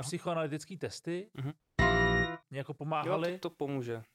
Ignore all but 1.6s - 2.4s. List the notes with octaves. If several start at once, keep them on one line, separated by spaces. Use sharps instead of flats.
A#1 E3 F4 G4 A#6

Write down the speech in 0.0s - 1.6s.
psychoanalytický testy uh-huh.